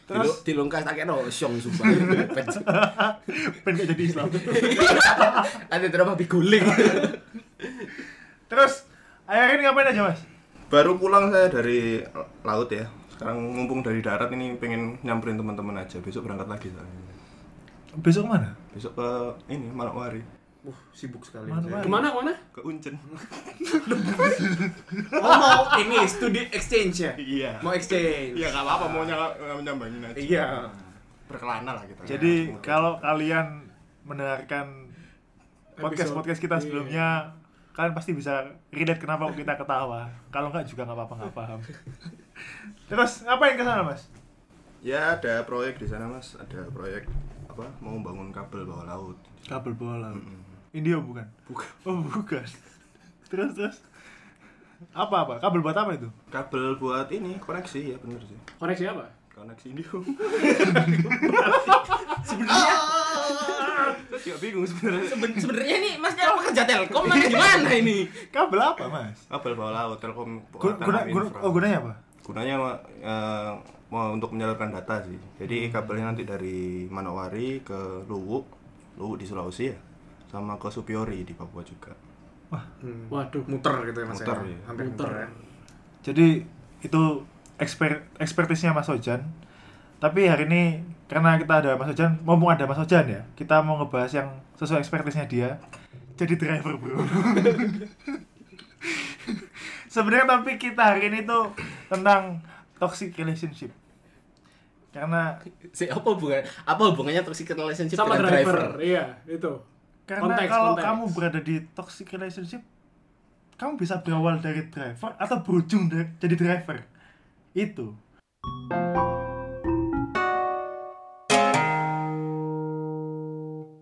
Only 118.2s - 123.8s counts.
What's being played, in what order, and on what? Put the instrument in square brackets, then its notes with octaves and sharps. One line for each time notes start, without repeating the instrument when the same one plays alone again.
[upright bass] C3 B3 [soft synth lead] C#6
[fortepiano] F3 F5 [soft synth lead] C5
[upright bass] D#1 C4 [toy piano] F4 B5 [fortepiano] G5 C#6
[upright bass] D#1 C#2 [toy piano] E4 F4 A#5
[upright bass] D2 B2 [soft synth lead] C#4
[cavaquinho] F#4 D5 D#5 F#5
[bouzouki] G#3 C4 F4 C#5
D#3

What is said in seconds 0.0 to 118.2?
Terus dilungkas tak kena syong sumpah. Ngepet. pengen gak jadi Islam. Ada drama biguling. Terus akhir ini ngapain aja, Mas? Baru pulang saya dari laut ya. Sekarang mumpung dari darat ini pengen nyamperin teman-teman aja. Besok berangkat lagi soalnya. Besok mana? Besok ke ini Manokwari, Wah, sibuk sekali. Mana, saya. Ke mana ke mana? ke Uncen. Oh, mau ini studi exchange ya? Iya. Mau exchange. Iya, nggak apa-apa mau nyala nyambangin aja. Iya. Berkelana lah kita. Jadi kalau kalian mendengarkan podcast podcast kita sebelumnya, kalian pasti bisa relate kenapa kita ketawa. Kalau enggak juga nggak apa-apa nggak paham. Terus ngapain ke sana mas? Ya ada proyek di sana mas, ada proyek apa mau bangun kabel bawah laut. Kabel bola. Indio bukan? Bukan. Oh bukan. Terus terus. Apa apa? Kabel buat apa itu? Kabel buat ini koneksi ya bener sih. Koneksi apa? Koneksi Indio. Sebenarnya Saya juga bingung sebenarnya. seben- sebenarnya ini masnya pekerja Telkom apa gimana ini? Kabel apa mas? Kabel bawah laut Telkom. Gun- Guna, guna, oh gunanya apa? Gunanya eh, mau untuk menyalurkan data sih. Jadi kabelnya nanti dari Manowari ke Luwuk, Luwuk di Sulawesi ya, sama ke Supiori di Papua juga. Waduh. Muter gitu ya mas Muter, ya. Hampir muter ya. Jadi itu exper ekspertisnya Mas Ojan. Tapi hari ini karena kita ada Mas Ojan, mumpung ada Mas Ojan ya, kita mau ngebahas yang sesuai ekspertisnya dia. Jadi driver bro. Sebenarnya tapi kita hari ini tuh tentang toxic relationship. Karena Si apa hubungan apa hubungannya toxic relationship Sama dengan driver. driver? Iya, itu. karena Konteks, kalau konteks. kamu berada di toxic relationship, kamu bisa berawal dari driver atau berujung dari, jadi driver. Itu.